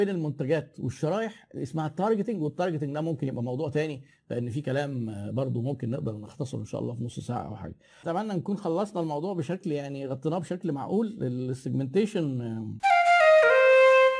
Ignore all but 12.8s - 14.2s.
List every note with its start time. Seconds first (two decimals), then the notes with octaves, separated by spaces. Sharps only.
12.83 G5
12.90 F5
13.05 F5
13.20 D#5
13.43 A#4
13.50 C5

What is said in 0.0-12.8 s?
بين المنتجات والشرايح اسمها ال targeting وال targeting ده ممكن يبقى موضوع تاني لأن في كلام آه، برضو ممكن نقدر نختصره إن شاء الله في نص ساعة أو حاجة. أتمنى نكون خلصنا الموضوع بشكل يعني غطيناه بشكل معقول. السيجمنتيشن